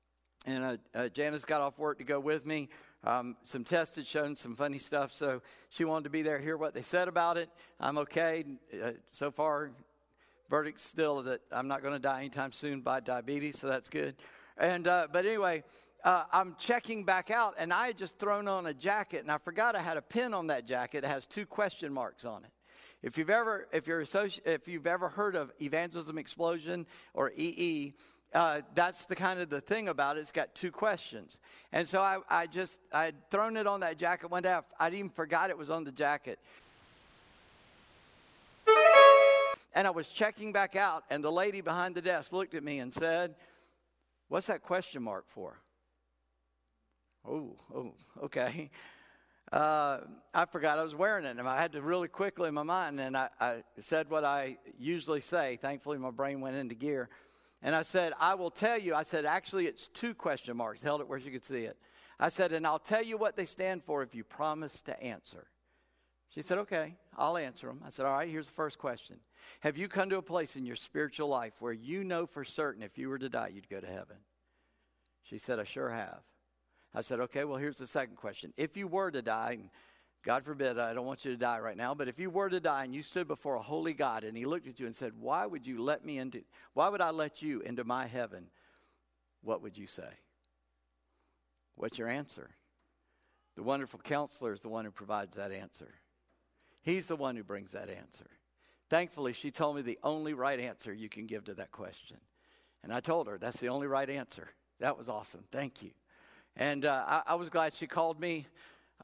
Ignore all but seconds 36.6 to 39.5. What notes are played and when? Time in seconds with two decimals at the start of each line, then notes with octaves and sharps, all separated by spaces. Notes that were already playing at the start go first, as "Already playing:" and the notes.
38.67 A4
38.76 D#5
38.85 E5
38.94 C#5